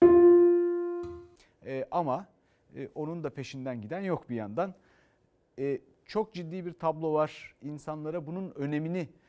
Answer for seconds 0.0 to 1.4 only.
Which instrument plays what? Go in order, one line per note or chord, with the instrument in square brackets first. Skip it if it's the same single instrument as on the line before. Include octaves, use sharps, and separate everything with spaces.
[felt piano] F4